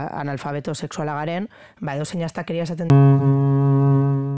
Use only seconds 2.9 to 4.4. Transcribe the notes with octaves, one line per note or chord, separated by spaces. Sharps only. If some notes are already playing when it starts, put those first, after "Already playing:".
Already playing: C#3
C#3